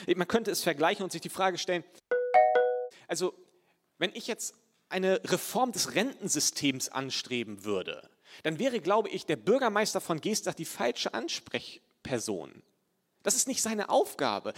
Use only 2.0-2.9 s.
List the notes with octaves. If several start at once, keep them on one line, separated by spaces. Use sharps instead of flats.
B4
D#5 F#5
B4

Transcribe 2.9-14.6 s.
also wenn ich jetzt eine Reform des Rentensystems anstreben würde, dann wäre, glaube ich, der Bürgermeister von Geestach die falsche Ansprechperson. Das ist nicht seine Aufgabe.